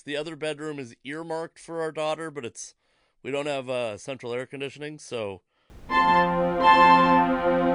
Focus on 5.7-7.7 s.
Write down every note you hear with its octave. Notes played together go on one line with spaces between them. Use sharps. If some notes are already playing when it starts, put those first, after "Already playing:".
F3 C4 A5 C6
A5 C6